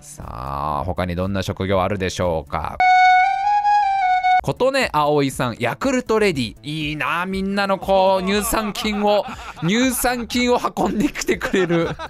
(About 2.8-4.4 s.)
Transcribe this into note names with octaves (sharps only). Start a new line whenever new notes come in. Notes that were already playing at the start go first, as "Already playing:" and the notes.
Already playing: F#5
G5
G#5
G#5
G5
F#5
F#5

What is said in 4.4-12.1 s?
琴音葵さん、ヤクルトレディ。いいなみんなのこう、乳酸菌を、乳酸菌を運んできてくれる、